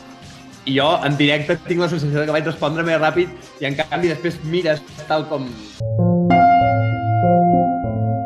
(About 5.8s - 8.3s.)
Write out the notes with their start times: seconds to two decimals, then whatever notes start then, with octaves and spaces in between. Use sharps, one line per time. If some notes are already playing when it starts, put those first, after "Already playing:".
Already playing: A2
5.99 F3
6.30 C4 F5
6.61 A2
6.92 A2
7.23 F3
7.53 C4
7.84 A2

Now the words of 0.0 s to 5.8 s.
jo en directe tinc la sensació de que vaig respondre més ràpid i en canvi després mires tal com,